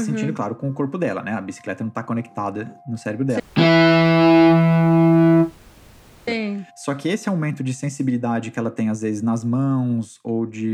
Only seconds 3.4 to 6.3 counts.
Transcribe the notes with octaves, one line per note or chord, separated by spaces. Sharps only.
E3 E4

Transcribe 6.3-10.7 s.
Sim. Só que esse aumento de sensibilidade que ela tem, às vezes, nas mãos, ou de